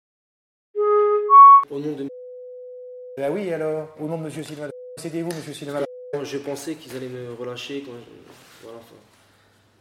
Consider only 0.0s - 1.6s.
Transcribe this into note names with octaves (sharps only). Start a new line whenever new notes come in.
G#4
C#6